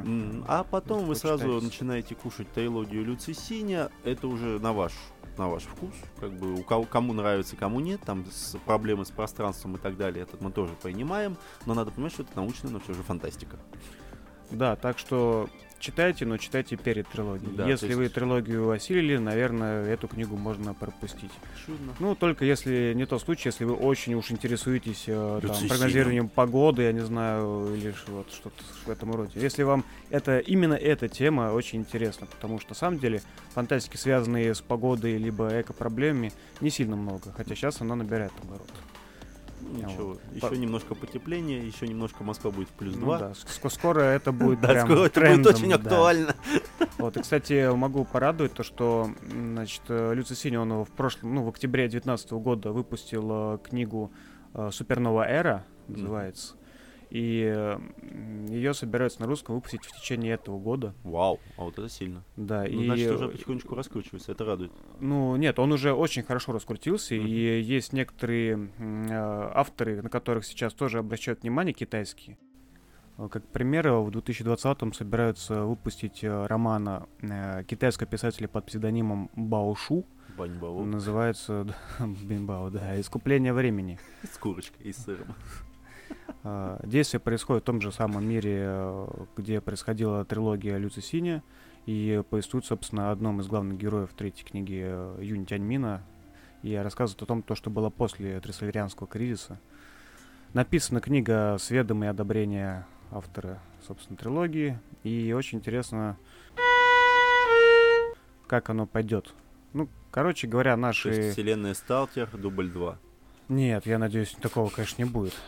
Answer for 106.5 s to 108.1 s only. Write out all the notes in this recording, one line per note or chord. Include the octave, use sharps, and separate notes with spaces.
B4
A#4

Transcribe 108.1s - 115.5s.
как оно пойдет. Ну, короче говоря, То есть наши... вселенная Сталтер, дубль 2. Нет, я надеюсь, такого, конечно, не будет.